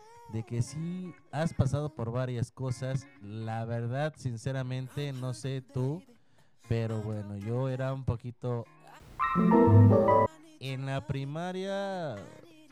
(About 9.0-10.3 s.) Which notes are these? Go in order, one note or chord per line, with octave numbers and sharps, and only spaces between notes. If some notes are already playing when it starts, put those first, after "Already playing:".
C6 D6 E6 A#6
F3 F#3 A3
B3 E4 A#4 A5 A#5
G#2
G4 A4 C#5 D5
C#5 D#5 B5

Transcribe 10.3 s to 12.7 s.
en la primaria